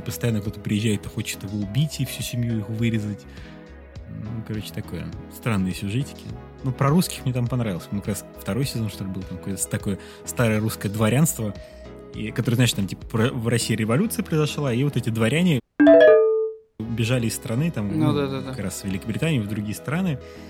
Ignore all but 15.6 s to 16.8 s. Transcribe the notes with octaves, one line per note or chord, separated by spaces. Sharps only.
D4
E5
B4
D#5
A4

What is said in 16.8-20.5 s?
бежали из страны, там, Ну, да-да-да. как раз в Великобританию, в другие страны.